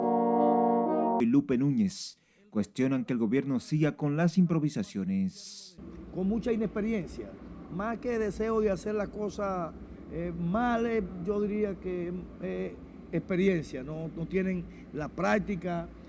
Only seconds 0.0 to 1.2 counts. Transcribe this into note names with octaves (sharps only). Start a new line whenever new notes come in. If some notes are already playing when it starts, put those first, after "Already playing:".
Already playing: D3 F#3 A#3
D4
A2 F#3 A#3 D#4